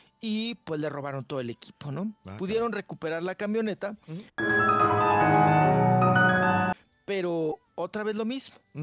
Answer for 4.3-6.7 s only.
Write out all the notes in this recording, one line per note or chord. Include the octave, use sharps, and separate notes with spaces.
A2 G#3 G#6
G#6
E6
D#6
G#2 E3 G#3 D#6
B5
A5
G#5
E2 D#3 G#3 F#5
G#5
A5
B2 F#3
G#2 F#3 D#6
F#6
G#6
G#2 F#3 A5